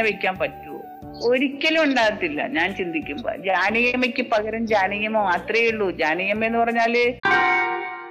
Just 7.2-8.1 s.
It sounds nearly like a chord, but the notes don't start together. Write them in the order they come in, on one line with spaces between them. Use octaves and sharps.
G4 F4 F#5 A#4